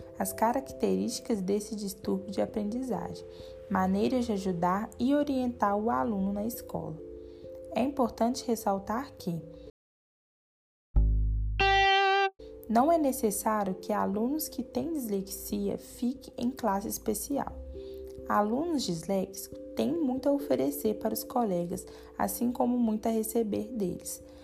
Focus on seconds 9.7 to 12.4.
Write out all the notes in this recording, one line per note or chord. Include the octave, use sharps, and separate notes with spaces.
G#1
G4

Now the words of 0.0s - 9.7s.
as características desse distúrbio de aprendizagem, maneiras de ajudar e orientar o aluno na escola. É importante ressaltar que